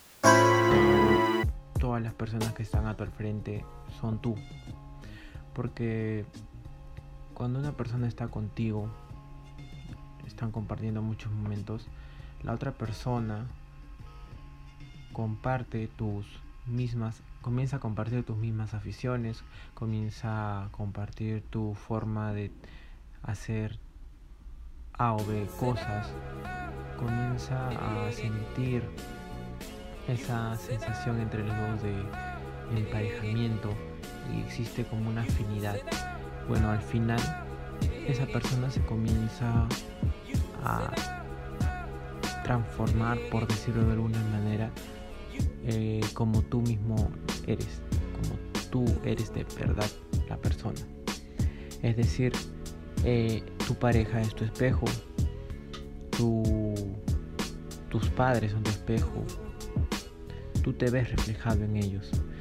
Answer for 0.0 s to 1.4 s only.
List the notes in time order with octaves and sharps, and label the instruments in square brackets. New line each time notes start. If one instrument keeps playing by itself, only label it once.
[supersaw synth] A2 B5 [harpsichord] C#4 E4 C5 [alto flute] F4
[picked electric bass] C#2 G#2